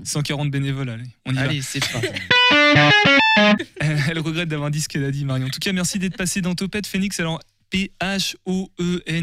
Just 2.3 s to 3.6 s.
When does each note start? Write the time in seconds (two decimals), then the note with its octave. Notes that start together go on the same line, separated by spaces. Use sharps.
2.31 B4
2.51 D4
2.76 D3
2.90 G#4
3.06 C#4
3.20 A5
3.37 G#3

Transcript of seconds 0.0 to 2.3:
140 bénévoles, allez, on y va. Allez, c'est parti.